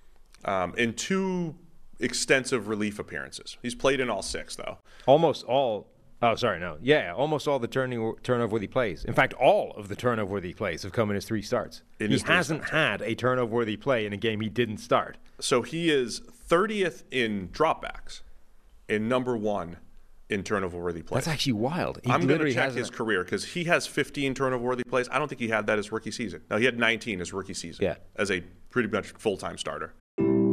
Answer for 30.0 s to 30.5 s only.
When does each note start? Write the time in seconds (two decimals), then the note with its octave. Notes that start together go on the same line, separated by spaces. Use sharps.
30.18 A#2 G3 C4 E4 G4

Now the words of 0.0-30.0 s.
um, and two extensive relief appearances. He's played in all six, though. almost all oh sorry no yeah almost all the turning turnover worthy plays in fact all of the turnover worthy plays have come in his three starts In he hasn't had a turnover worthy play in a game he didn't start So he is 30th in dropbacks and number one in turnover worthy plays. that's actually wild he I'm going to check his career because he has 15 turnover worthy plays. I don't think he had that his rookie season. No, he had 19 his rookie season Yeah. as a pretty much full time starter.